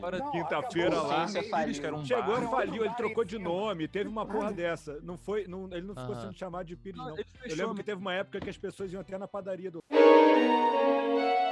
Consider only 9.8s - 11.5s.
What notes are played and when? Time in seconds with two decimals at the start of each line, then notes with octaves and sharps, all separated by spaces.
9.91 D4 D#4 G#4 A#4 B4 C#5
10.34 B3 A#5
10.71 A#3 C#4
11.16 E5 F#5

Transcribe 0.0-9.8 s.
Agora, Não, quinta-feira lá, faliu. Pires, que era um Chegou, bar. Não, faliu, ele trocou de nome, teve uma porra dessa. Não foi, não, ele não ficou Aham. sendo chamado de Pires, não. ele Eu lembro que teve uma época que as pessoas iam até na padaria do